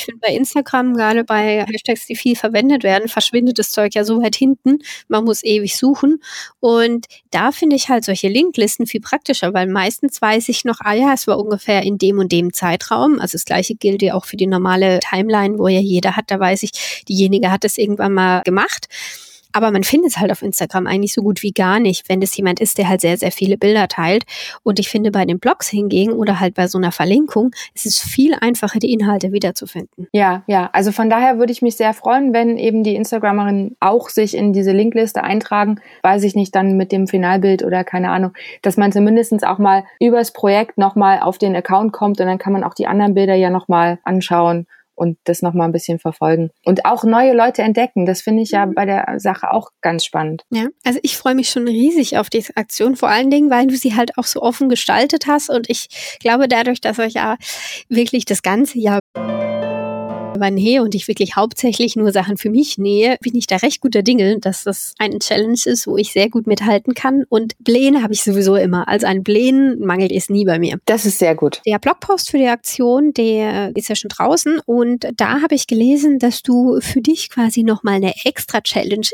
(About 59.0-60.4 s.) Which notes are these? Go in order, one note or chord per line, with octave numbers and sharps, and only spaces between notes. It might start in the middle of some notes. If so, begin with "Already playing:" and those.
A2 F3 C5
D5
C5
A4
A2 F3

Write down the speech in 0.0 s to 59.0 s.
finde bei Instagram, gerade bei Hashtags, die viel verwendet werden, verschwindet das Zeug ja so weit hinten. Man muss ewig suchen. Und da finde ich halt solche Linklisten viel praktischer, weil meistens weiß ich noch, ah ja, es war ungefähr in dem und dem Zeitraum. Also das gleiche gilt ja auch für die normale Timeline, wo ja jeder hat, da weiß ich, diejenige hat das irgendwann mal gemacht. Aber man findet es halt auf Instagram eigentlich so gut wie gar nicht, wenn es jemand ist, der halt sehr, sehr viele Bilder teilt. Und ich finde, bei den Blogs hingegen oder halt bei so einer Verlinkung ist es viel einfacher, die Inhalte wiederzufinden. Ja, ja. Also von daher würde ich mich sehr freuen, wenn eben die Instagramerinnen auch sich in diese Linkliste eintragen, weiß ich nicht, dann mit dem Finalbild oder keine Ahnung, dass man zumindest auch mal übers Projekt nochmal auf den Account kommt und dann kann man auch die anderen Bilder ja nochmal anschauen und das nochmal ein bisschen verfolgen. Und auch neue Leute entdecken. Das finde ich ja mhm. bei der Sache auch ganz spannend. Ja, also ich freue mich schon riesig auf diese Aktion, vor allen Dingen, weil du sie halt auch so offen gestaltet hast. Und ich glaube, dadurch, dass ich ja wirklich das ganze Jahr